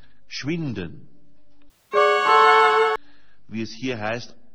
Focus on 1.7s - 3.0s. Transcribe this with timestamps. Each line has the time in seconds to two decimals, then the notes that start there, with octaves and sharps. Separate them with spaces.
1.93 G#4 C#5 D5 F#5 D6
2.26 A4 C6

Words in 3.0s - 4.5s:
Wie es hier heißt,